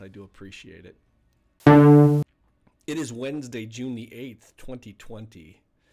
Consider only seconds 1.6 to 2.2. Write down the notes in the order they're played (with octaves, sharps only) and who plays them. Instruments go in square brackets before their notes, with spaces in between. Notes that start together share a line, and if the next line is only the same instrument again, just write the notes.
[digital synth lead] D3